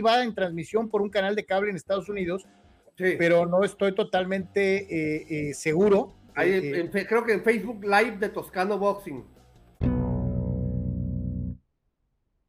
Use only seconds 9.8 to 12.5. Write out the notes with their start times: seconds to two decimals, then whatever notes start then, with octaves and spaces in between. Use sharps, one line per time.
9.81 F1 B1 B3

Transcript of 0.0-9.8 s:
va en transmisión por un canal de cable en Estados Unidos, pero no estoy totalmente seguro. creo que en Facebook Live de Toscano Boxing.